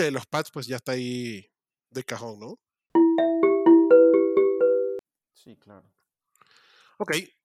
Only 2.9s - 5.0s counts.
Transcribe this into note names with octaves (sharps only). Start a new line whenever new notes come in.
E4
E5
G4
E4
B4
G4
G4
B4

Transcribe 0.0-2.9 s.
La de los Pats, pues ya está ahí de cajón, ¿no?